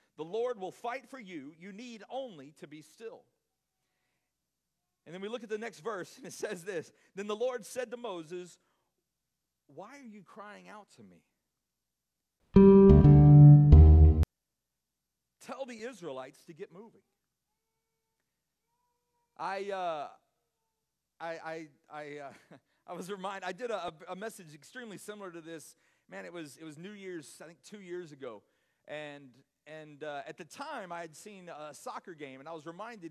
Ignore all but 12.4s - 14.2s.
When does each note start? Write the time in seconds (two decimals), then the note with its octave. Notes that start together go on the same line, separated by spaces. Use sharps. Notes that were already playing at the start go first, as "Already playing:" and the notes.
12.56 G3
12.89 D2
13.04 D3
13.72 D#2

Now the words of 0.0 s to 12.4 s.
The Lord will fight for you. You need only to be still. And then we look at the next verse, and it says this Then the Lord said to Moses, Why are you crying out to me?